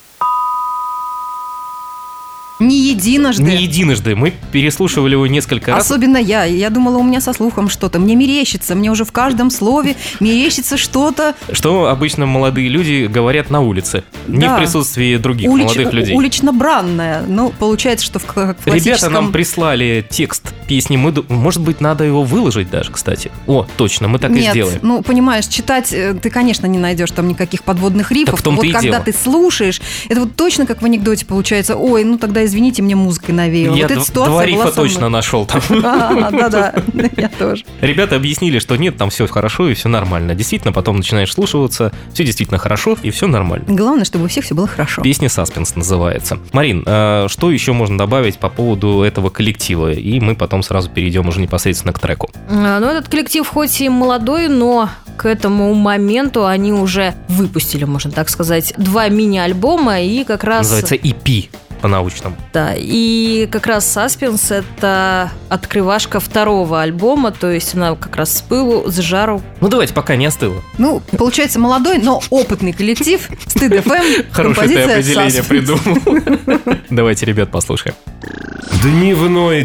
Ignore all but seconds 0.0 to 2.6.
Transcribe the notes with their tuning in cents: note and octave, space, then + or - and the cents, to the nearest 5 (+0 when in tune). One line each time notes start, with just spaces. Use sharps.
B5 +5 D#6 +0